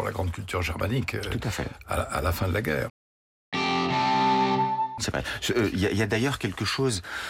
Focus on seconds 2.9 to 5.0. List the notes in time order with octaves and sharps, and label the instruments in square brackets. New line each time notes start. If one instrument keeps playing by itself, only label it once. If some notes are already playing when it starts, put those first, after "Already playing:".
[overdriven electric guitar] F2 G4
[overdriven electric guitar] C3 G3 [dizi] A5